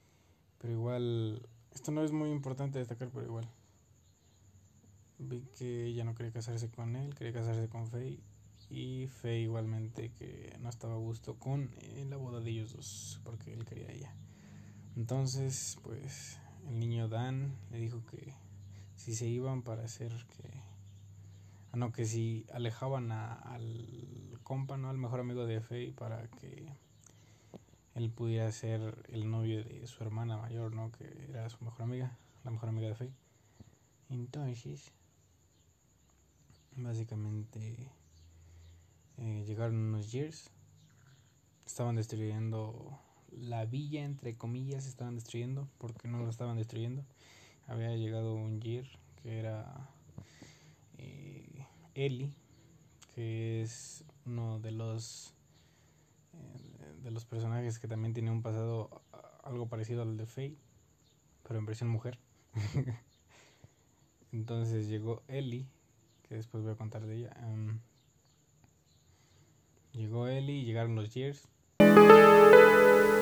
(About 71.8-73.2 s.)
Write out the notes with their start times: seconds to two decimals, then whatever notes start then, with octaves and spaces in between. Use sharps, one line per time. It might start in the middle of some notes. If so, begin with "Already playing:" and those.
Already playing: E3 G#3 D4 D5
71.97 G#4
72.10 A4
72.53 B4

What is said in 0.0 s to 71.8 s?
pero igual, esto no es muy importante destacar, pero igual. Vi que ella no quería casarse con él, quería casarse con Faye. Y Faye igualmente que no estaba a gusto con eh, la boda de ellos dos, porque él quería a ella. Entonces, pues el niño Dan le dijo que si se iban para hacer que... Ah, no, que si alejaban al compa, ¿no? Al mejor amigo de Faye para que él pudiera ser el novio de su hermana mayor, ¿no? Que era su mejor amiga, la mejor amiga de Faye. Entonces, básicamente eh, llegaron unos years, estaban destruyendo la villa, entre comillas, estaban destruyendo, porque no lo estaban destruyendo. Había llegado un Gear que era eh, Eli, que es uno de los eh, de los personajes que también tiene un pasado algo parecido al de Faye, pero en versión mujer. Entonces llegó Eli, que después voy a contar de ella. Um, llegó Eli llegaron los Years